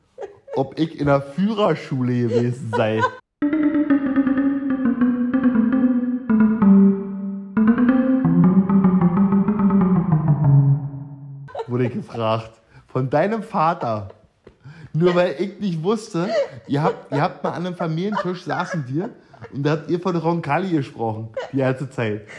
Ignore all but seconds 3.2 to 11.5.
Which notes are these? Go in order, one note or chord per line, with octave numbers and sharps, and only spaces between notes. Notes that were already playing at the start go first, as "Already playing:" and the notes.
D4
D#4
D4
D4
C#4
C4
C#4
C4
C#4
C4
A#3
B3
C4
B3
A3
C4
B3
A3
A3
G3
A3
A#3
B3
C4
E3
F3
F#3
G3
G3
F#3
F3
G3
G3
G#3
G3
G3
F#3
E3
D#3
D3
C#3